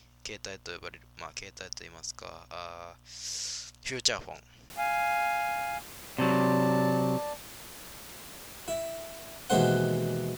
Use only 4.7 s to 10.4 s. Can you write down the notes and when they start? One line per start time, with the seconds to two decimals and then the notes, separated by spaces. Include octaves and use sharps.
4.78 F5 G#5
6.18 C3 F#3 D5 A5
8.68 E4
9.50 D#2 B2 E3 G#3 C5 F#5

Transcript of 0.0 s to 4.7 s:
携帯と呼ばれる、まあ、携帯と言いますか、あフューチャーフォン